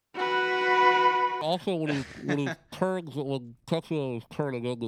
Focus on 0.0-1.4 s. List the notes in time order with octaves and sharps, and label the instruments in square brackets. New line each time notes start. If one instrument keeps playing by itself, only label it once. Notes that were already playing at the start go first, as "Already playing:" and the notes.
[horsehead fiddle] F#4 B4